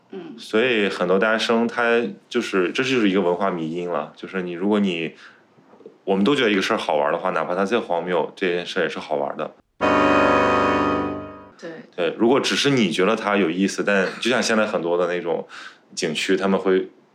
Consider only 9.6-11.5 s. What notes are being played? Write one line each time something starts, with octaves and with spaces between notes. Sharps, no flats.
D2 G2 B3 C#4 C#5 D#5